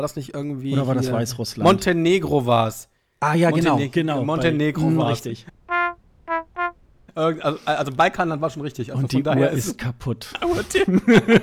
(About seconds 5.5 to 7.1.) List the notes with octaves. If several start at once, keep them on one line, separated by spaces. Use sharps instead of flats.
F4
E4
F4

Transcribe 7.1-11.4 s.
Also, also Balkanland war schon richtig. Also Und die Uhr ist, ist kaputt.